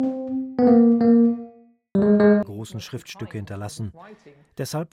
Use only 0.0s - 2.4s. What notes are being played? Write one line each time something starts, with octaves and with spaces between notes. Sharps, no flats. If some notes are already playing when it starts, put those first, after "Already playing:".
Already playing: C4
B3
A#3
A#3
G3
G#3
G#3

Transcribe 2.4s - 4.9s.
großen Schriftstücke hinterlassen. Deshalb